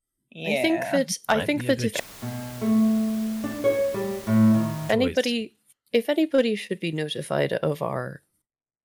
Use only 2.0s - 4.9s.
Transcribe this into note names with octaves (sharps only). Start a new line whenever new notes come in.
B2
A3
D4
C#5
G3
A2
D#3